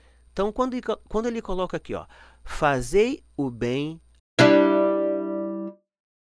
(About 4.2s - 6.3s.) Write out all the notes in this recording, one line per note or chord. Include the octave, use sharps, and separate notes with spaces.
G3 D4 E4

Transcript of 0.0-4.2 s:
Então, quando ele, quando ele coloca aqui, ó, fazei o bem